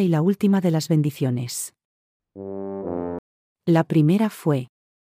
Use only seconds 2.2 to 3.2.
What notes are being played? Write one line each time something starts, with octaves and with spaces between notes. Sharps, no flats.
G2
F2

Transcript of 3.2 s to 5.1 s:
La primera fue,